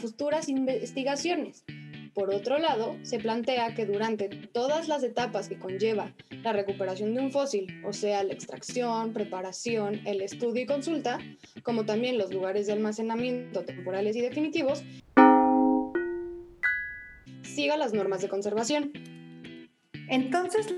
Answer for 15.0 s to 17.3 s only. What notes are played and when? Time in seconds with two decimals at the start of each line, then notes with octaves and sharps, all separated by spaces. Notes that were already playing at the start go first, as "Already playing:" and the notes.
15.17 C4 D#4 G#4 C5 G5 A#5
15.95 F4
16.63 F#6 G#6 B6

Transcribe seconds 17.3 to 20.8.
siga las normas de conservación. Entonces,